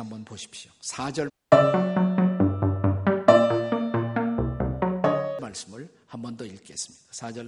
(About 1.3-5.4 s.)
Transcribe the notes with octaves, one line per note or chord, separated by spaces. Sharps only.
C#3 D5 E5
F#3
F#3
F#3
G2
G2
G2
G3
A#2 D5 E5
A#2
A#3
A#2
A#3
C2
C2
F#3
D3 C#5 D#5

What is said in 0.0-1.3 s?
한번 보십시오. 4절